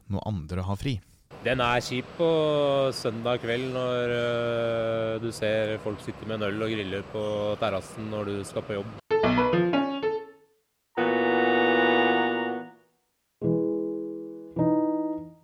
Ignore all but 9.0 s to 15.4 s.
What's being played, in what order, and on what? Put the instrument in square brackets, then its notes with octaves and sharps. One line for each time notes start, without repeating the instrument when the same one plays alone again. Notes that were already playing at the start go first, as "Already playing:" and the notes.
[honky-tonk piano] A4
B1
B4
F3
C#4
A4
[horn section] A#2 E3 B3 F#4 A#5
[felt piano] E3 G#3
E3 D#4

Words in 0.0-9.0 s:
når andre har fri. Den er kjip på søndag kveld når øh, du ser folk sitte med en øl og griller på terrassen når du skal på jobb.